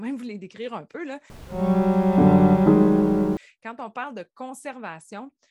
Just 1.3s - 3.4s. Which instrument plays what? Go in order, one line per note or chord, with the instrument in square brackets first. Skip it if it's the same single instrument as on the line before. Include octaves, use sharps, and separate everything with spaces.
[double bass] F#3 G3
[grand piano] F#2 D3
D#3 G#3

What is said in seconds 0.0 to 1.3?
même vous les décrire un peu.